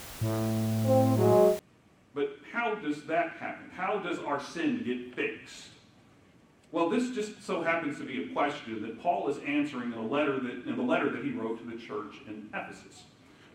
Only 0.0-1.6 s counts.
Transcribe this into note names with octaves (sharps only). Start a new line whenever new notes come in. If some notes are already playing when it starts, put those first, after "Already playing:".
A2
C4
F#3 G#3